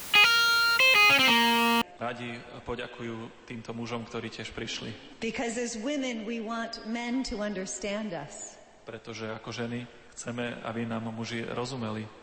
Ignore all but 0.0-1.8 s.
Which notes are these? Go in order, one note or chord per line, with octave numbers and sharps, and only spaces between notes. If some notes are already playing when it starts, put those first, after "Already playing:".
G#4
A#4
C5
G#4
C#4
C4
A#3